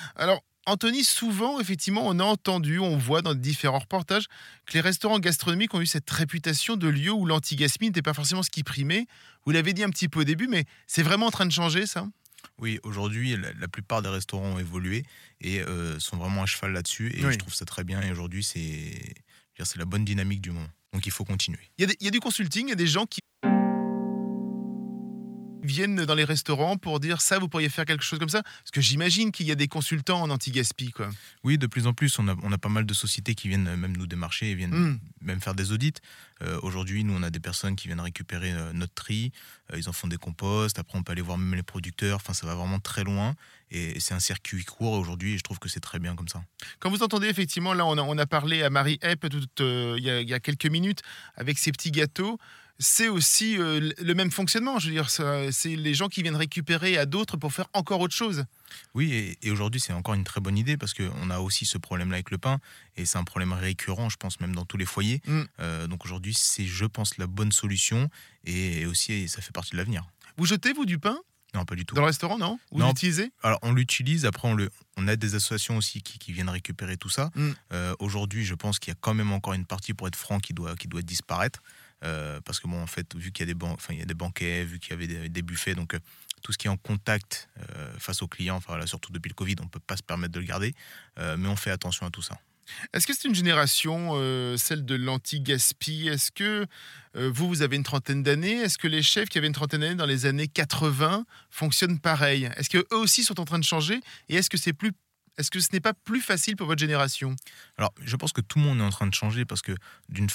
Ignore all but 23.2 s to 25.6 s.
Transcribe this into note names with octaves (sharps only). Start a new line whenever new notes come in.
C3 G3 A#3